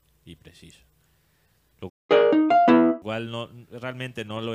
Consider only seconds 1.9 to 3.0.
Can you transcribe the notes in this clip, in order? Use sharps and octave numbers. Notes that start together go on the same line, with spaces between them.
G#4 A#4 D5
D#4
F5
B3 E4